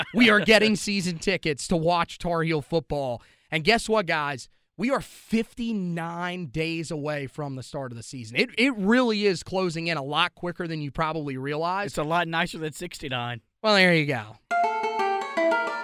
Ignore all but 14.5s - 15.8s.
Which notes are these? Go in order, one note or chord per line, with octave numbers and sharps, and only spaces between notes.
F5
A4
A4
G4
C#5
E4
A#4
D5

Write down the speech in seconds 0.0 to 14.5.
we are getting season tickets to watch Tar Heel football. And guess what, guys? We are 59 days away from the start of the season. It, it really is closing in a lot quicker than you probably realize. It's a lot nicer than 69. Well, there you go.